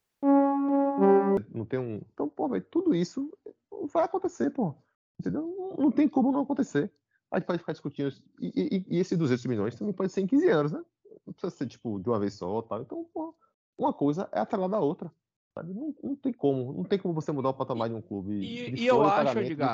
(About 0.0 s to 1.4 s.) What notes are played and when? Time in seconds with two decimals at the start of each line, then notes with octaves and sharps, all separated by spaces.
0.23 C#4
0.68 C#4
0.99 G3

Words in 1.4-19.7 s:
não tem um, então, pô, véio, tudo isso vai acontecer, pô. Entendeu? Não, tem como não acontecer. A gente pode ficar discutindo. E, e, e esses 200 milhões também pode ser em 15 anos, né? Não precisa ser, tipo, de uma vez só tal. Então, pô, uma coisa é atrelada à outra. Não, não, tem como. Não tem como você mudar o patamar de um clube. E, de e eu acho, Edgar.